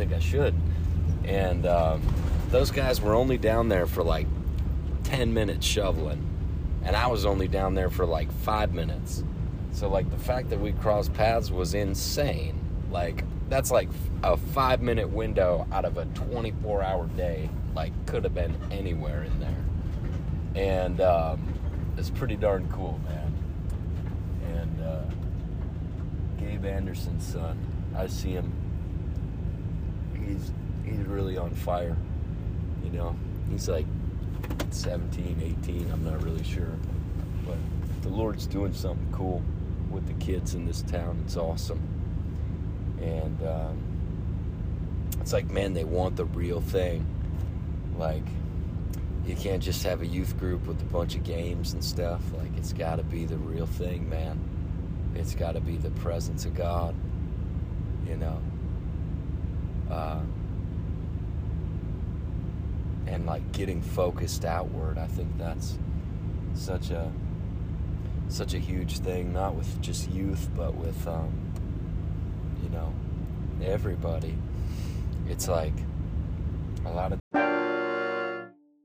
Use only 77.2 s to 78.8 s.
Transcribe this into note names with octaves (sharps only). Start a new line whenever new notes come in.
A#2 F#3 D4 F4 G5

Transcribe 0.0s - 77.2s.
think I should. And um, those guys were only down there for like ten minutes shoveling, and I was only down there for like five minutes. So like the fact that we crossed paths was insane. Like that's like a five minute window out of a 24 hour day like could have been anywhere in there. And um, it's pretty darn cool man. And uh, gabe anderson's son i see him. He's he's really on fire you know? He's like 17 18 i'm not really sure. But the lord's doing something cool with the kids in this town. It's awesome. And um, it's like man they want the real thing. Like you can't just have a youth group with a bunch of games and stuff. Like it's got to be the real thing man. It's got to be the presence of god you know? Uh, and like getting focused outward i think that's such a such a huge thing not with just youth but with um, you know, everybody. It's like a lot of